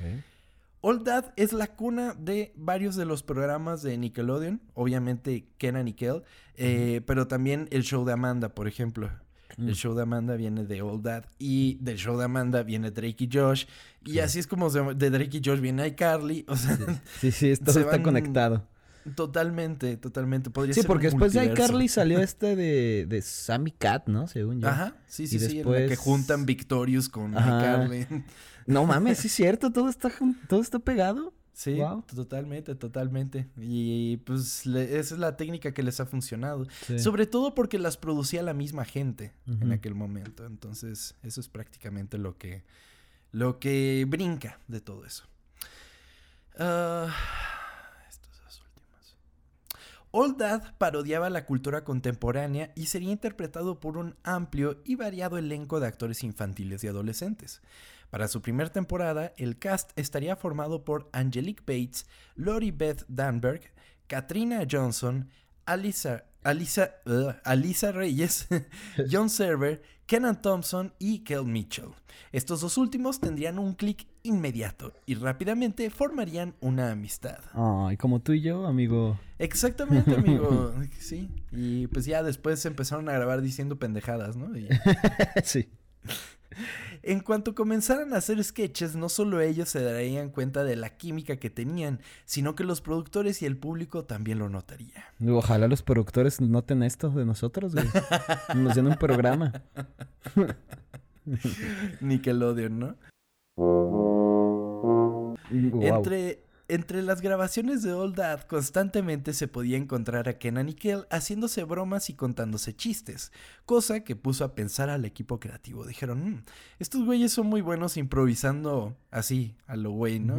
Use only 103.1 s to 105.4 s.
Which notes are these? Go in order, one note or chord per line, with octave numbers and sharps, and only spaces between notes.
F2
G#2
A#2